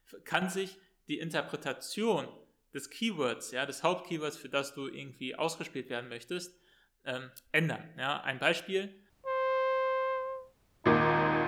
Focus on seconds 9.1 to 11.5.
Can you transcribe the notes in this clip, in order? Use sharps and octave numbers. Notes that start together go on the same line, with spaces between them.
C5
G#1 D#2 A#2 D#4